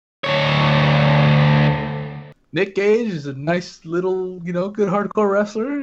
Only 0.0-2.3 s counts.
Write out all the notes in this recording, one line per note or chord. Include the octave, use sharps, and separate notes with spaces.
D2 C#5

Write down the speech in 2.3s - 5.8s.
Nick Gage is a nice little, you know, good hardcore wrestler.